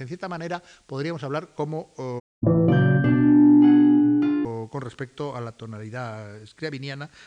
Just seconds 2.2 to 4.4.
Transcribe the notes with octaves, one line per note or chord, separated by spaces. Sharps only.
A2 E3
A#2 C#3 F#3 D5 G6
B2 D4
G#4 F#5
F4